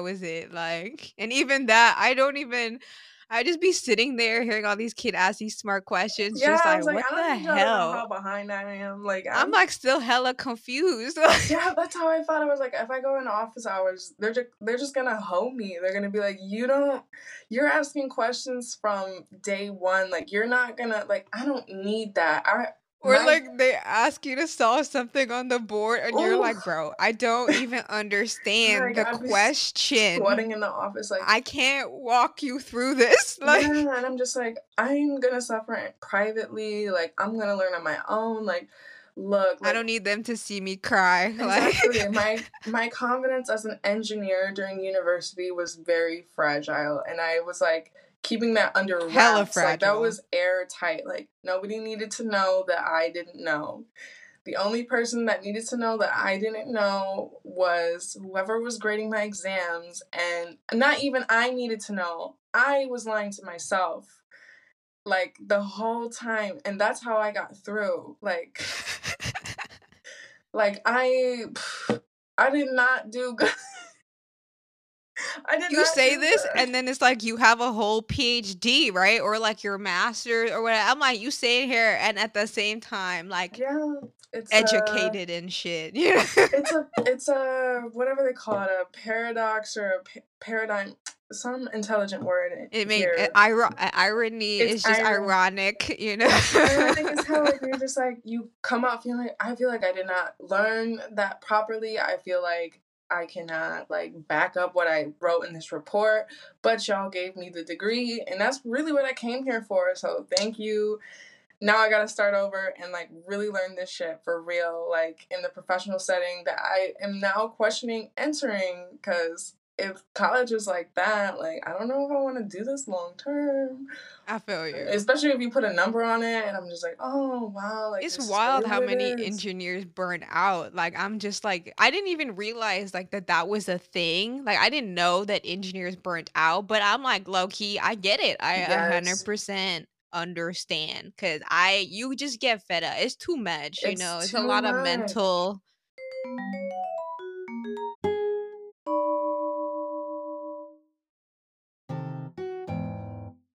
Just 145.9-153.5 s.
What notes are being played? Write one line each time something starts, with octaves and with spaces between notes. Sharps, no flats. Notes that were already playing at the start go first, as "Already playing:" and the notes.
C5
C5
B3
G3
C#5
F#5
E5
B5
F#4
A#3
G#4
A#5
G#4
D#4 D5 B5 C#6
C3 D#3 A4
F#4
E2 G#2 G5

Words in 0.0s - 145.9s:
was it. Like, and even that, I don't even I'd just be sitting there hearing all these kids ask these smart questions. Yeah, just like, like what the hell? how behind I am. Like I'm, I'm, like still hella confused. yeah, that's how I thought. I was like, if I go in office hours, they're just they're just gonna hoe me. They're gonna be like, you don't. You're asking questions from day one. Like you're not gonna like. I don't need that. I or My... like they ask you to solve something on the board and Ooh. you're like, oh. bro, I don't even understand like, the I'd question. Sweating in the office, like I can't walk you through this. Like yeah, and I'm just like, I'm gonna suffer privately, like I'm gonna learn on my own. Like look like, i don't need them to see me cry exactly. like my my confidence as an engineer during university was very fragile and i was like keeping that under wraps. Hella fragile. Like that was airtight. Like nobody needed to know that I didn't know. The only person that needed to know that I didn't know was whoever was grading my exams, and not even I needed to know. I was lying to myself like the whole time, and that's how I got through. Like, like I, I did not do good. I did you say this, that. and then it's like you have a whole PhD, right? Or like your master's or whatever. I'm like, you say it here, and at the same time, like, yeah, it's educated and shit. Yeah, it's a, it's a whatever they call it, a paradox or a pa- paradigm. Some intelligent word. It makes ir- irony it's is just ironic, you know. I think it's how like you're just like you come out feeling I feel like I did not learn that properly. I feel like I cannot like back up what I wrote in this report, but y'all gave me the degree, and that's really what I came here for. So thank you. Now I gotta start over and like really learn this shit for real, like in the professional setting that I am now questioning entering because if college is like that, like I don't know if I want to do this long term. I feel you. Especially if you put a number on it, and I'm just like, oh wow, like it's wild how many is. engineers burn out. Like I'm just like, I didn't even realize like that that was a thing. Like I didn't know that engineers burnt out, but I'm like low key, I get it. I hundred percent understand because I you just get fed up. It's too much, you it's know. It's a lot much. of mental